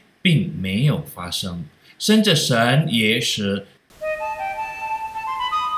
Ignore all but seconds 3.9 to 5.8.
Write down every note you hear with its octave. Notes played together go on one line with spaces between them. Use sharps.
D#5
A5
G5
A5
A5
C6
B5
D#6